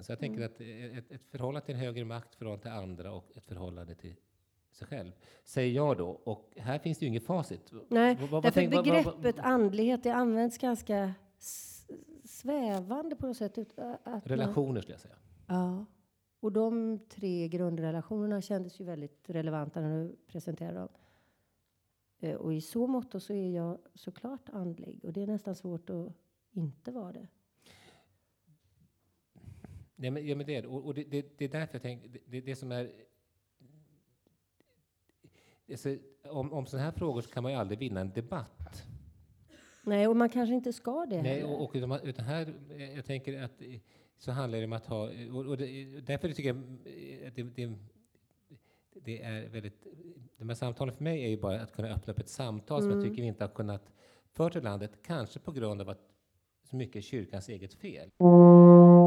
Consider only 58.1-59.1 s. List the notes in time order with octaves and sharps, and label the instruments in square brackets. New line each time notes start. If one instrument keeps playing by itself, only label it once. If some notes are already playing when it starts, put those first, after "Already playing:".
[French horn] F3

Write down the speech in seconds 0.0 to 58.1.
Så jag tänker mm. att ett, ett förhållande till en högre makt, förhållande till andra och ett förhållande till sig själv, säger jag då. Och här finns det ju inget facit. Nej, vad, vad, därför tänk, begreppet vad, andlighet det används ganska svävande på något sätt. Att Relationer skulle jag säga. Ja. Och de tre grundrelationerna kändes ju väldigt relevanta när du presenterade dem. Eh, och i så mått så är jag såklart andlig. Och det är nästan svårt att inte vara det. Nej, men, ja, men det är och, och det, det, det, är därför jag tänker, det, det som är... Alltså, om, om sådana här frågor så kan man ju aldrig vinna en debatt. Nej, och man kanske inte ska det Nej, och, och utan här, jag tänker att så handlar det om att ha, och, och det, därför tycker jag att det, det, det, är väldigt, de här samtalen för mig är ju bara att kunna öppna upp ett samtal mm. som jag mm. tycker vi inte har kunnat föra till landet, kanske på grund av att så mycket kyrkans eget fel.